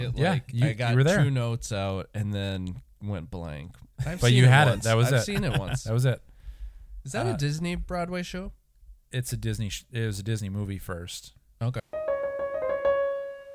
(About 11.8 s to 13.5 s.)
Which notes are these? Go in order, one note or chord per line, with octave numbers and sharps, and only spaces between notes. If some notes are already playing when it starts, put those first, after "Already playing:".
D#5
C#5
C#5
C#5
D#5
C5
C#5
C#5